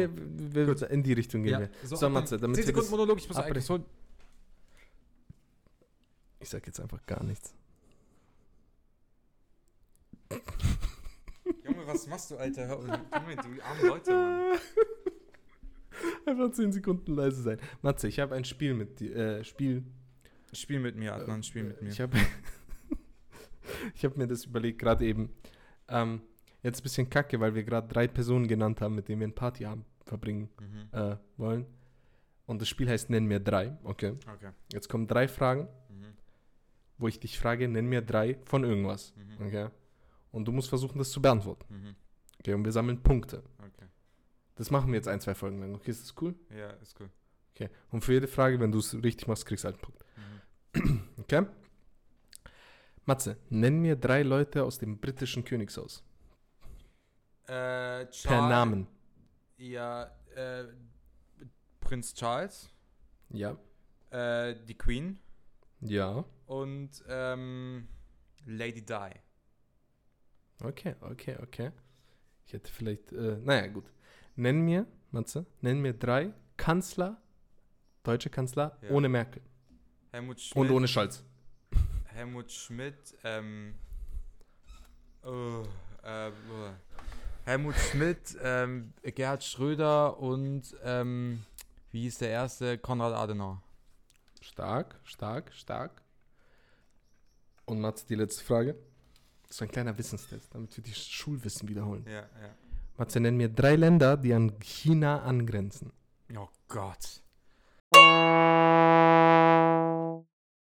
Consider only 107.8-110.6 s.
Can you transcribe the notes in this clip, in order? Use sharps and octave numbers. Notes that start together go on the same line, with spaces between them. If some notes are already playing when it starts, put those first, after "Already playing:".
E3 C#5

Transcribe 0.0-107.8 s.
wir, wir, in die Richtung gehen wir. so, So, Matze, damit 10 wir das, Sekunden Monolog, ich muss abbrechen. ich sag jetzt einfach gar nichts. Junge, was machst du, Alter? Hör- Junge, du armen Leute, Mann. Einfach 10 Sekunden leise sein. Matze, ich habe ein Spiel mit dir, äh, Spiel. Spiel mit mir, Adnan, spiel mit mir. Ich habe ich hab mir das überlegt, gerade eben. Ähm, jetzt ein bisschen kacke, weil wir gerade drei Personen genannt haben, mit denen wir einen Partyabend verbringen Mhm. äh, wollen. Und das Spiel heißt Nenn mir drei. Okay. Okay. Jetzt kommen drei Fragen, Mhm. wo ich dich frage, nenn mir drei von irgendwas. Mhm. Okay. Und du musst versuchen, das zu beantworten. Mhm. Okay. Und wir sammeln Punkte. Okay. Das machen wir jetzt ein, zwei Folgen lang. Okay, ist das cool? Ja, ist cool. Okay. Und für jede Frage, wenn du es richtig machst, kriegst du halt einen Punkt. Mhm. Okay? Matze, nenn mir drei Leute aus dem britischen Königshaus. Äh, Per Namen. Ja, äh, Prinz Charles, Ja. äh, die Queen Ja. und ähm, Lady Di. Okay, okay, okay. Ich hätte vielleicht, äh, naja, gut. Nenn mir, Matze, nenn mir drei Kanzler, deutsche Kanzler, Ja. ohne Merkel Helmut Schmidt. und ohne Scholz. Helmut Schmidt, ähm, oh, äh, oh. Helmut Schmidt, ähm, Gerhard Schröder und, ähm, wie hieß der erste? Konrad Adenauer. Stark, stark, stark. Und Matze, die letzte Frage. Das ist ein kleiner Wissenstest, damit wir die Schulwissen wiederholen. Ja, ja. Matze, nenn mir drei Länder, die an China angrenzen. Oh Gott.